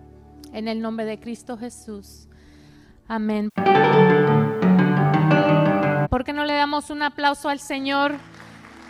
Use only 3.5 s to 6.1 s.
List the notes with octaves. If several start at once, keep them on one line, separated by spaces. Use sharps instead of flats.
G2
G4
D3 A4
A#4
F#2 A4
D3
A2
F#2
D3
G2
D#3
G2 D4
D#3
G2
D3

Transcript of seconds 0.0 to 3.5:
En el nombre de Cristo Jesús. Amén.